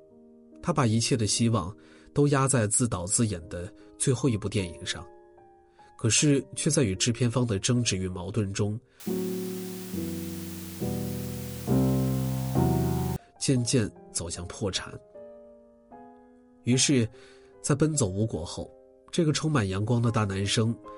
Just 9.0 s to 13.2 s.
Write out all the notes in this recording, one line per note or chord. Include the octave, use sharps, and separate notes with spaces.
A2 F#3 C4 F#4
F#2 E3 B3
E2 B2 G3 B3
C2 C3 G3 C4
E2 C3 F#3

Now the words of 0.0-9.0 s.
他把一切的希望都压在自导自演的最后一部电影上，可是却在与制片方的争执与矛盾中。